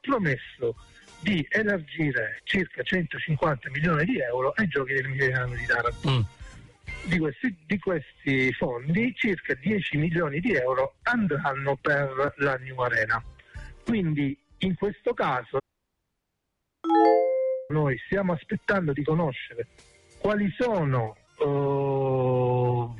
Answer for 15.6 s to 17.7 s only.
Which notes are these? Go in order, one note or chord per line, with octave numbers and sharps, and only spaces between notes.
E4
G#5
A4
F5
C5